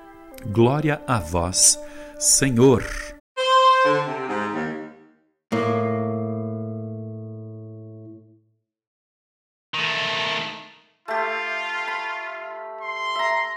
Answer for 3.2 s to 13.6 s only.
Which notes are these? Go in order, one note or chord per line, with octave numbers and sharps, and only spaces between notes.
C5
D3
C3
G#2
D#2
A2 A#3
D#3 A3
A3 F4 G4
B5
C6
E5 A#5